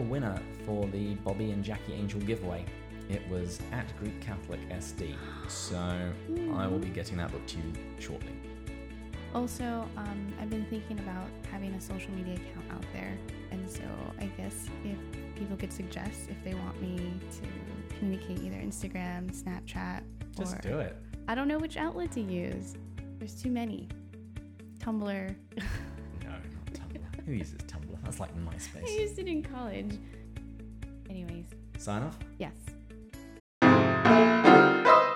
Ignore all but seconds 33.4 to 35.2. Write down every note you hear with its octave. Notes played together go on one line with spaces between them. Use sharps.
F2 G#2 C3
A#1 A3
D3 D#3 G3 C4 F4 F#4
B4 C5 D#5 E6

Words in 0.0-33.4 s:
a winner for the Bobby and Jackie Angel giveaway. It was at Greek Catholic SD. So I will be getting that book to you shortly. Also, um, I've been thinking about having a social media account out there. And so I guess if people could suggest if they want me to communicate either Instagram, Snapchat, just or, do it. I don't know which outlet to use. There's too many. Tumblr. no, not Tumblr. Who uses Tumblr? That's like MySpace. I used it in college. Anyways. Sign off? Yes.